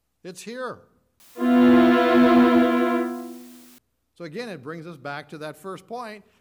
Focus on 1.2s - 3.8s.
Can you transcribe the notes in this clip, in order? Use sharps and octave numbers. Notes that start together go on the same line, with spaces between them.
B3 E4 F4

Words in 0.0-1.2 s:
It's here.